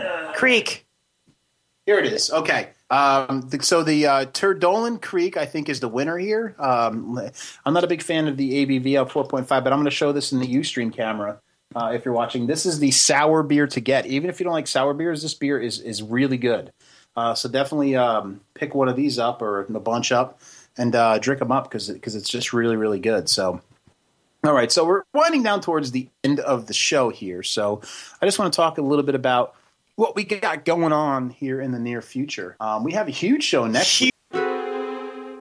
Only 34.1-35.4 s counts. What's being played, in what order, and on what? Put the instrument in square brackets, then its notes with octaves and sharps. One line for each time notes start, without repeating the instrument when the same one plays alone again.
[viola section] C4 G#4 [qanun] F#4 A4 B4